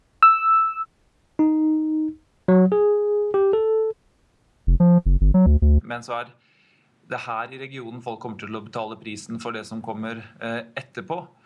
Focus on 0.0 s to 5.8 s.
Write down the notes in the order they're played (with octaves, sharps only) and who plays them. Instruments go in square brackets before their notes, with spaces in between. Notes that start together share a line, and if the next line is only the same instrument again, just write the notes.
[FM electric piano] E6
[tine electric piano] D#4
F#3
G#4
G4
A4
[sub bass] F1
F3
F#1
G1
F#3
D2
D2